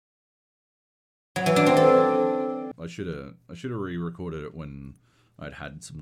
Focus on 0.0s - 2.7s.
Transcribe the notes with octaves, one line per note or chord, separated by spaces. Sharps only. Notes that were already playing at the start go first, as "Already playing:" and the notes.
F#3
E3
D4
C4
A4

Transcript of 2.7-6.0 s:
I should have I should have re-recorded it when I'd had some